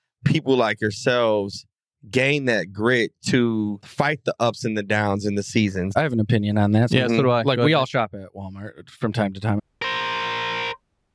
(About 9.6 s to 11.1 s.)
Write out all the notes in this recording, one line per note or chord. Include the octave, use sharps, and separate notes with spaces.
A#4 C5